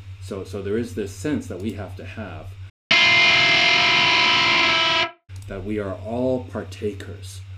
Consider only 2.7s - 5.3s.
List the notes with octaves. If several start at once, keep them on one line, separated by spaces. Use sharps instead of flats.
E4 F4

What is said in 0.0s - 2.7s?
So so there is this sense that we have to have